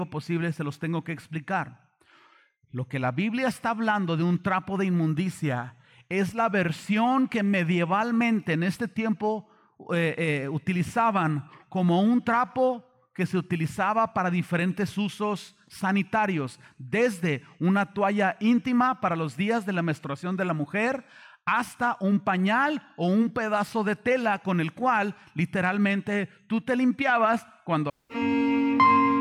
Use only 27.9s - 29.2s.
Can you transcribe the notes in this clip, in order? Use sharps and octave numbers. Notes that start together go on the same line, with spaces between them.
A#3 C#4
A#3 C#4 C6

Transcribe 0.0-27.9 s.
posible se los tengo que explicar. Lo que la Biblia está hablando de un trapo de inmundicia es la versión que medievalmente en este tiempo eh, eh, utilizaban como un trapo que se utilizaba para diferentes usos sanitarios, desde una toalla íntima para los días de la menstruación de la mujer hasta un pañal o un pedazo de tela con el cual literalmente tú te limpiabas cuando